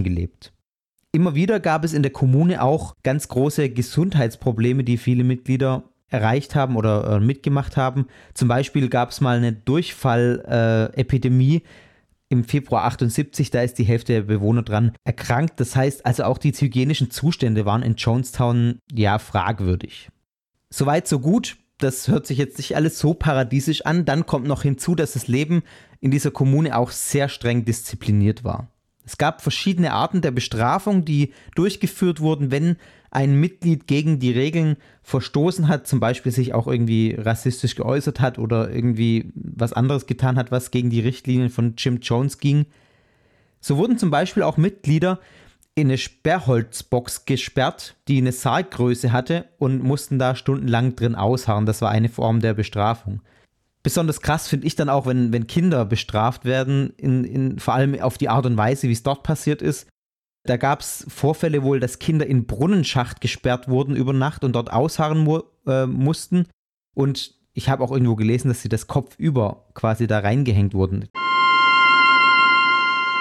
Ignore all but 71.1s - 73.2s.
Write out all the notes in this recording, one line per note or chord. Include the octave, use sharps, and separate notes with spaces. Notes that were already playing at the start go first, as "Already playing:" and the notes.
C6 F6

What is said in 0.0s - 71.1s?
gelebt. Immer wieder gab es in der Kommune auch ganz große Gesundheitsprobleme, die viele Mitglieder erreicht haben oder äh, mitgemacht haben. Zum Beispiel gab es mal eine Durchfallepidemie, äh, im Februar 78, da ist die Hälfte der Bewohner dran erkrankt. Das heißt also auch die hygienischen Zustände waren in Jonestown ja fragwürdig. Soweit, so gut. Das hört sich jetzt nicht alles so paradiesisch an. Dann kommt noch hinzu, dass das Leben in dieser Kommune auch sehr streng diszipliniert war. Es gab verschiedene Arten der Bestrafung, die durchgeführt wurden, wenn ein Mitglied gegen die Regeln verstoßen hat, zum Beispiel sich auch irgendwie rassistisch geäußert hat oder irgendwie was anderes getan hat, was gegen die Richtlinien von Jim Jones ging. So wurden zum Beispiel auch Mitglieder in eine Sperrholzbox gesperrt, die eine Sarggröße hatte und mussten da stundenlang drin ausharren. Das war eine Form der Bestrafung. Besonders krass finde ich dann auch, wenn, wenn Kinder bestraft werden, in, in, vor allem auf die Art und Weise, wie es dort passiert ist. Da gab es Vorfälle wohl, dass Kinder in Brunnenschacht gesperrt wurden über Nacht und dort ausharren mu äh, mussten. Und ich habe auch irgendwo gelesen, dass sie das Kopf über quasi da reingehängt wurden.